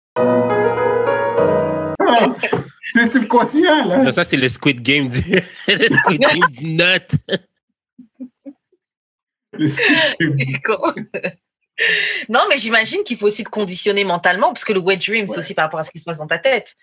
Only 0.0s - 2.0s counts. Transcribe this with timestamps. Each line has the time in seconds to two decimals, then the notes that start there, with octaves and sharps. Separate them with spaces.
0.16 A#2 F#3 B3 B4 D#5
0.50 G#4
0.64 A#4
0.77 G#4 B4
1.07 A#4 C#5
1.37 F#2 D#3 G#3 D#4 B4 D#5